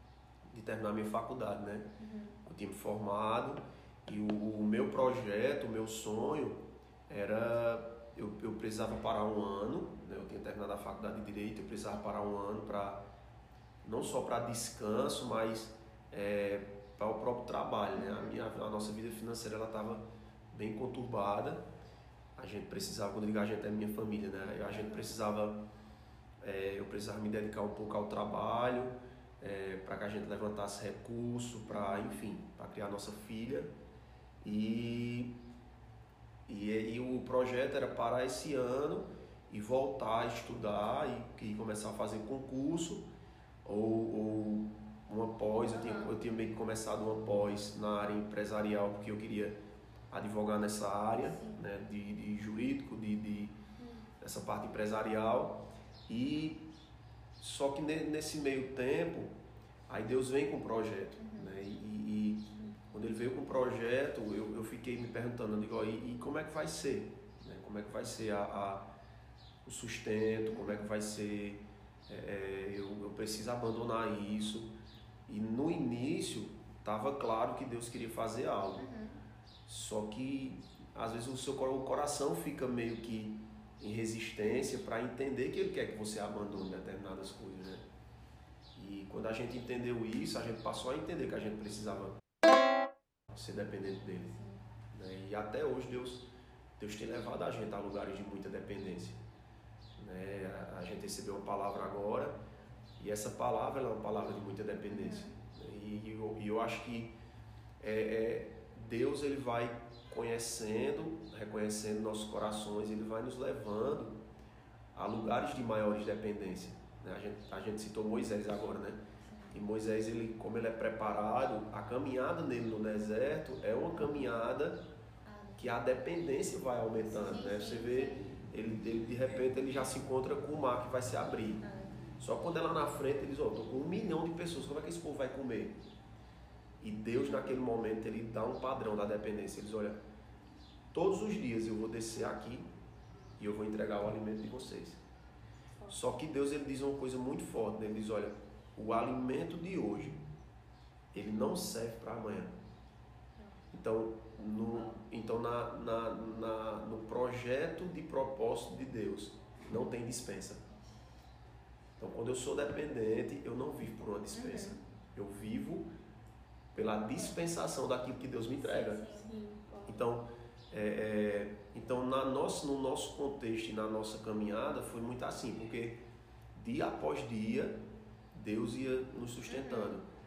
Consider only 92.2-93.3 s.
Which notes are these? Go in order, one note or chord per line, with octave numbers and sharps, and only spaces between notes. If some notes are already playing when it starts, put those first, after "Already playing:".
C4 C#4 E4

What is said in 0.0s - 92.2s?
de terminar minha faculdade. Né? Uhum. Eu tinha me formado e o, o meu projeto, o meu sonho era eu, eu precisava parar um ano, né? eu tinha terminado a faculdade de direito, eu precisava parar um ano para não só para descanso, mas é, para o próprio trabalho, né? A minha a nossa vida financeira estava bem conturbada. A gente precisava, quando digo a gente é minha família, né? A gente precisava é, eu precisava me dedicar um pouco ao trabalho, é, para que a gente levantasse recurso, para, enfim, para criar nossa filha. E e, e o projeto era parar esse ano e voltar a estudar e, e começar a fazer concurso ou, ou uma pós. Eu tinha, eu tinha meio que começado uma pós na área empresarial porque eu queria advogar nessa área né, de, de jurídico, de, de essa parte empresarial. E só que nesse meio tempo, aí Deus vem com o projeto. Né, e, e quando ele veio com o projeto, eu, eu fiquei me perguntando, eu digo, e, e como é que vai ser? Né? Como é que vai ser a, a, o sustento? Como é que vai ser? É, é eu, eu preciso abandonar isso. E no início, estava claro que Deus queria fazer algo. Uhum. Só que, às vezes, o seu o coração fica meio que em resistência para entender que Ele quer que você abandone determinadas coisas, né? E quando a gente entendeu isso, a gente passou a entender que a gente precisava